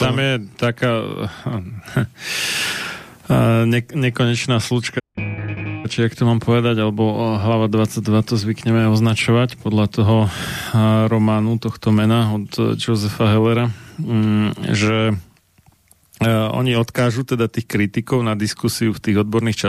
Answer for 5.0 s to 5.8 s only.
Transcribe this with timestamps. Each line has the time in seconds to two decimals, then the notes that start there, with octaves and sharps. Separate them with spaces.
5.17 G#2 E3
5.37 G#2
5.48 D#3
5.57 G#2 E3
5.65 D#3